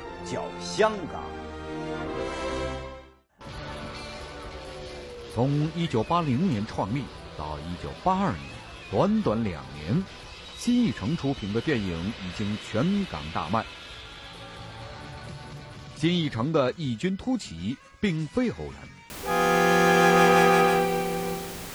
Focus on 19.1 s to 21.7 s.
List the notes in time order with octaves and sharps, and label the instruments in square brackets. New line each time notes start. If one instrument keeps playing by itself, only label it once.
[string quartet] F3 B3 G5 [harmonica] F4 G#5 D#6 [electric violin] G4